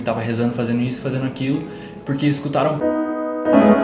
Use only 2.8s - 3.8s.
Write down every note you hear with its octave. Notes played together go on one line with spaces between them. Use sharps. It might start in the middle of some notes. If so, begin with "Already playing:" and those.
B3 D#4
B3 D#4
A3 C#4
G#3 B3
A3